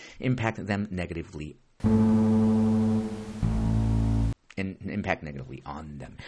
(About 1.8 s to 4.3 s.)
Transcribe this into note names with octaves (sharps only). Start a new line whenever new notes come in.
G#2 A3
A1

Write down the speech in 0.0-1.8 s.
impact them negatively